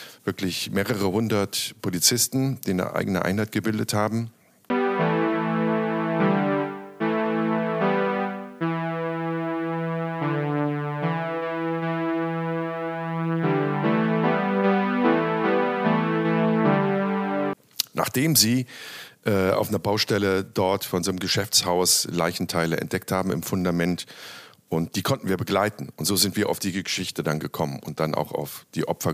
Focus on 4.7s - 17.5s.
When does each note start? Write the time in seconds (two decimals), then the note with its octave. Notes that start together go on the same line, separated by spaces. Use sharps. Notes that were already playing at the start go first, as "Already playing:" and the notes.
Already playing: G3 B3
4.99 E3 A3
6.19 D3 G3
7.00 E3 A3
7.80 G3 B3
8.60 E3
10.21 D3
11.02 E3
11.42 E3
11.82 E3
13.42 D3 G3
13.83 E3 A3
14.23 G3 B3
14.63 G3 B3
15.03 E3 A3
15.43 G3 B3
15.84 E3 A3
16.24 E3 A3
16.64 D3 G3